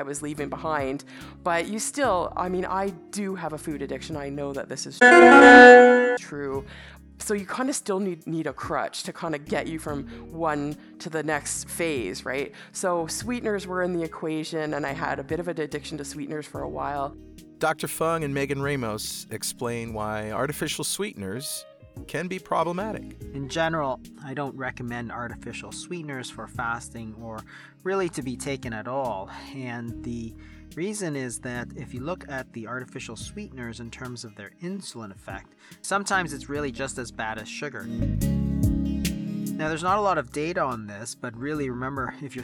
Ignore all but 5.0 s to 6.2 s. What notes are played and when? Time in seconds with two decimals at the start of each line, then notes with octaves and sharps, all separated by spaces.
5.01 B3
5.11 F4
5.21 B3
5.31 C#4
5.41 B3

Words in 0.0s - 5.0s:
I was leaving behind. But you still, I mean, I do have a food addiction. I know that this is